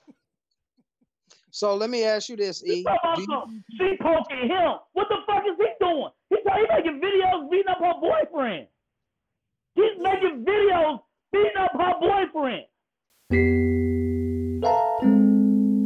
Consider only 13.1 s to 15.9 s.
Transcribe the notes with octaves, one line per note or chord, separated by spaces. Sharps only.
F2 B3 G4 B6 C7
A4 B4 E5 F5 A5 A#5
G#3 C4 A4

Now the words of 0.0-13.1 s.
So let me ask you this, E. You- she poking him. What the fuck is he doing? He's he making videos beating up her boyfriend. He's making videos beating up her boyfriend.